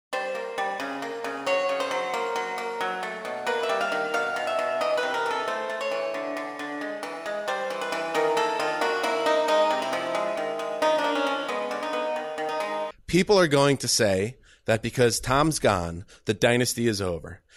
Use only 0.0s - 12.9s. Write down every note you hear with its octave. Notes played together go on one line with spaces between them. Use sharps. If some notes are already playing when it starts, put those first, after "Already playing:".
G3 C5
A#3
G3
C#3
A#3
C#3
F#3 C#5
C#3
C5
F#3
A#3
F#3
A#3
F#3
A3
B2
A#3 B4
E5
G3
F5
D#3
B2 F5
B2
E5
B2
E3 D#5
B4
C3
A#4
E3 A4
A3 C5
A3
C#5
E3
D3
D3
D3
G#3
E3
G#3
G3 C5
E3
B4
E3
D#3 A#4
A#3 A4
D#3 F4
A#3 F#4
A#3 E4
A#3 D#4
G#3 D#4
C3
E4
F3
G#3
D#3
G#3
F3 D#4
D4
A#3
C#4
F3
G#3 B3
D3
D#4
B3
D#3
D#3
D#4
G#3